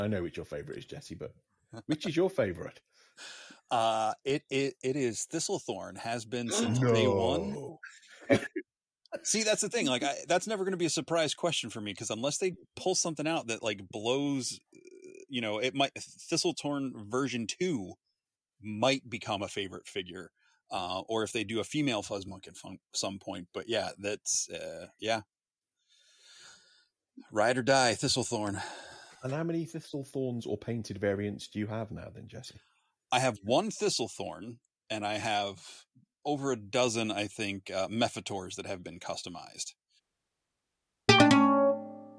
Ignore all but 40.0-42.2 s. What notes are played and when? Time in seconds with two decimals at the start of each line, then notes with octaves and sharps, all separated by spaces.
41.09 G4
41.20 D4
41.31 C#4